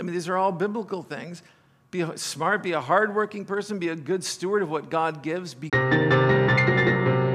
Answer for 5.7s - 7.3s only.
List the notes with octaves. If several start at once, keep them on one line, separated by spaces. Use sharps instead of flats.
C3 A#6
D#3 A6
C3 A6
G3 A#6
C3 A6
C7
F#3 A#6
A6
F#3 A#6
C3